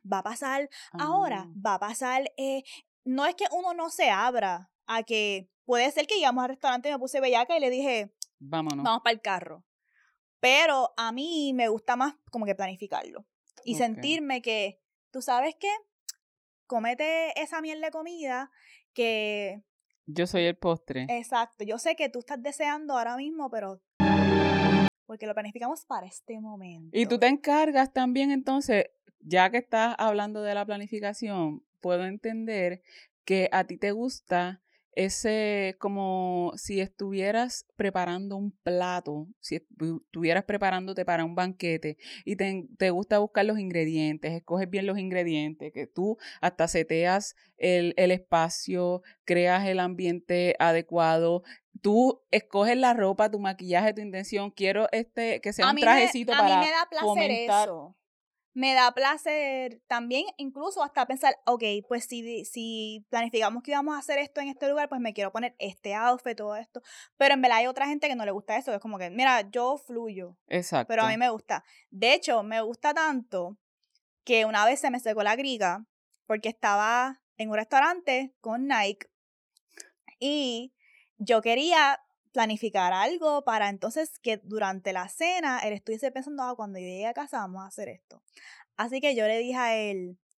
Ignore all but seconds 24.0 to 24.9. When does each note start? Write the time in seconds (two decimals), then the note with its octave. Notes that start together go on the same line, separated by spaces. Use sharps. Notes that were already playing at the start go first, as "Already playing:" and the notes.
Already playing: F#2 D#3 G3 G#5 A5
24.31 G5